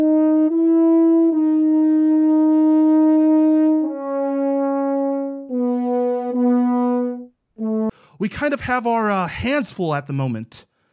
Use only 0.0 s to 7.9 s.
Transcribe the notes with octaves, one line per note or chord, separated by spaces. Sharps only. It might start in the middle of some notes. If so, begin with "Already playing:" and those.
Already playing: D#4
E4
D#4
C#4
B3
B3
A3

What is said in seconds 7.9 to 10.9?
We kind of have our uh, hands full at the moment.